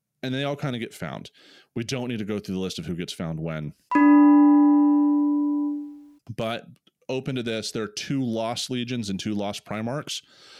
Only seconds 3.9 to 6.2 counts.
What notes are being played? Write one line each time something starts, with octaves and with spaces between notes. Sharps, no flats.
D4 B5